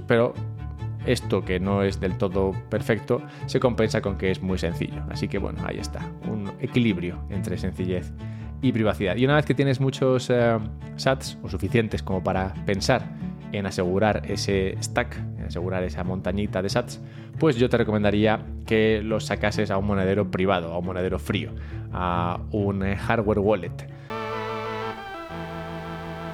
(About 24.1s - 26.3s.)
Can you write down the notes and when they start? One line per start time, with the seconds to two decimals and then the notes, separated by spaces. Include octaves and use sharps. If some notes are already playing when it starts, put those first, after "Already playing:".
Already playing: A2 A3 D5
24.33 B4
24.49 D5
24.65 B4
24.81 G4
24.97 G4
25.14 E4
25.29 E2 E3 A3 G4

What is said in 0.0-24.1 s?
Pero esto que no es del todo perfecto se compensa con que es muy sencillo. Así que bueno, ahí está, un equilibrio entre sencillez y privacidad. Y una vez que tienes muchos eh, sats o suficientes como para pensar en asegurar ese stack, en asegurar esa montañita de sats, pues yo te recomendaría que los sacases a un monedero privado, a un monedero frío, a un eh, hardware wallet,